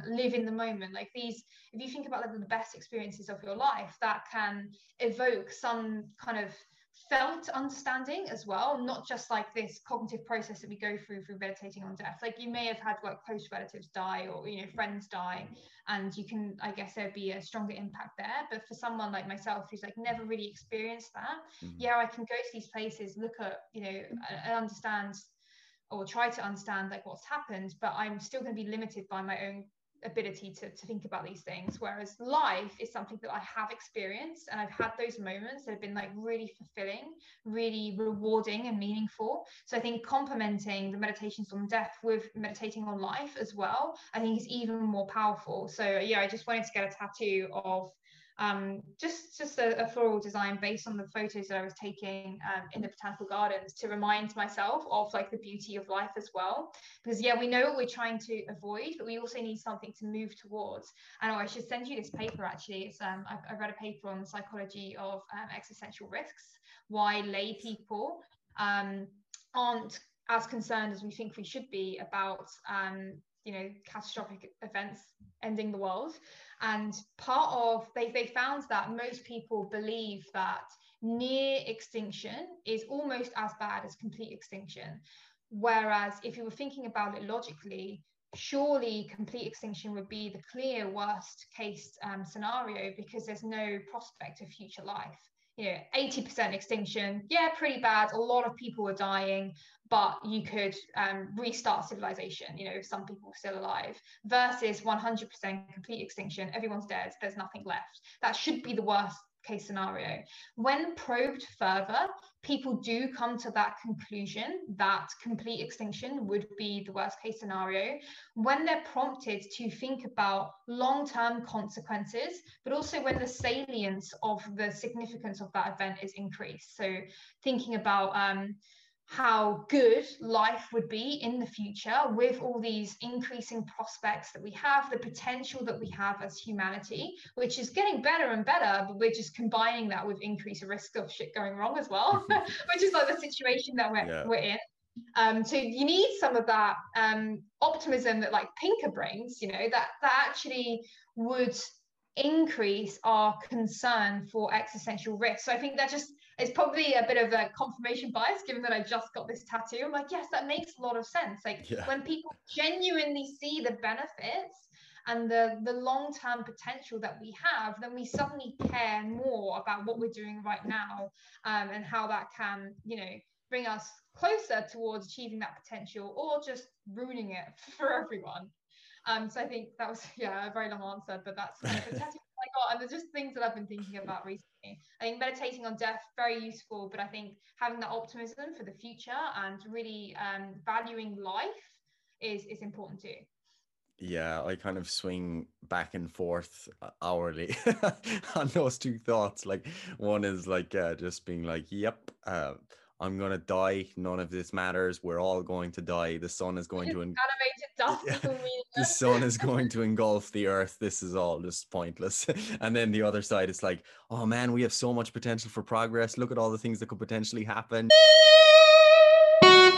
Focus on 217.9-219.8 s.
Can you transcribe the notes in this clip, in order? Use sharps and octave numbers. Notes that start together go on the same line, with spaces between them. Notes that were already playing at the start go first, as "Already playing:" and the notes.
Already playing: D#5
F#4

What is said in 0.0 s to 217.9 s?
live in the moment. Like these if you think about like, the best experiences of your life that can evoke some kind of felt understanding as well, not just like this cognitive process that we go through through meditating on death. Like you may have had like close relatives die or you know friends die, and you can I guess there'd be a stronger impact there. But for someone like myself who's like never really experienced that, mm-hmm. yeah, I can go to these places, look at you know, and understand or try to understand like what's happened, but I'm still going to be limited by my own ability to, to think about these things whereas life is something that i have experienced and i've had those moments that have been like really fulfilling really rewarding and meaningful. So i think complementing the meditations on death with meditating on life as well i think is even more powerful. So yeah i just wanted to get a tattoo of um, just just a, a, floral design based on the photos that I was taking um, in the botanical gardens to remind myself of like the beauty of life as well. Because yeah, we know what we're trying to avoid, but we also need something to move towards. And oh, I should send you this paper actually. It's um, I, I read a paper on the psychology of um, existential risks, why lay people um, aren't as concerned as we think we should be about um, you know catastrophic events ending the world. And part of they, they found that most people believe that near extinction is almost as bad as complete extinction. Whereas if you were thinking about it logically surely complete extinction would be the clear worst case um, scenario because there's no prospect of future life you know 80% extinction. Yeah pretty bad. A lot of people were dying but you could um, restart civilization you know if some people were still alive versus 100% complete extinction. Everyone's dead. There's nothing left. That should be the worst case scenario. When probed further, people do come to that conclusion that complete extinction would be the worst case scenario when they're prompted to think about long term consequences, but also when the salience of the significance of that event is increased. So, thinking about um, how good life would be in the future with all these increasing prospects that we have, the potential that we have as humanity, which is getting better and better, but we're just combining that with increased risk of shit going wrong as well, which is like the situation that we're, yeah. we're in. Um, so you need some of that um, optimism that like Pinker brings, you know, that that actually would increase our concern for existential risk. So I think that just it's probably a bit of a confirmation bias given that I just got this tattoo. I'm like, yes, that makes a lot of sense. Like yeah. when people genuinely see the benefits and the the long-term potential that we have, then we suddenly care more about what we're doing right now um, and how that can, you know, bring us closer towards achieving that potential or just ruining it for everyone. Um, so I think that was yeah a very long answer, but that's the tattoo I got, and there's just things that I've been thinking about recently. I think meditating on death very useful, but I think having that optimism for the future and really um, valuing life is is important too. Yeah, I kind of swing back and forth hourly on those two thoughts. Like one is like uh, just being like, "Yep, uh, I'm gonna die. None of this matters. We're all going to die. The sun is going to en- the sun is going to engulf the earth. This is all just pointless. and then the other side is like, oh man, we have so much potential for progress. Look at all the things that could potentially happen.